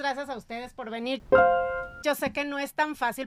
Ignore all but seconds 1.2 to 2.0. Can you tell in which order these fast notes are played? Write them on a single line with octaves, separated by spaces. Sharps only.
C5 F6 F5